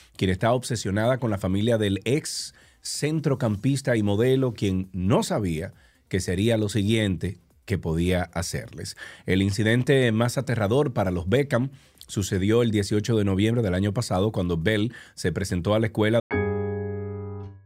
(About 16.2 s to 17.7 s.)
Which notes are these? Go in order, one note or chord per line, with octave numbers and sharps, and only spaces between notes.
G2 G#4 G#6 C#7